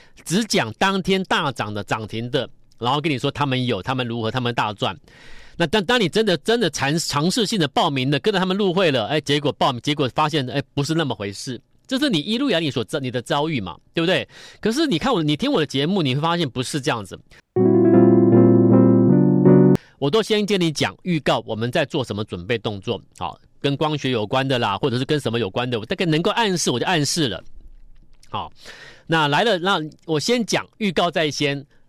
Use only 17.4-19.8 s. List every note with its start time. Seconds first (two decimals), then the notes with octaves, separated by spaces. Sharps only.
17.56 A#2 G3 C4 F#4
17.65 E4
17.74 F4
17.85 E4
17.93 A#2 G3 C4 F4
18.32 A#2 G3 C4 F4
18.69 A#2 G3 C4
19.08 C#3 F#3 B3 D4
19.45 C#3 F#3 B3 D4 F#4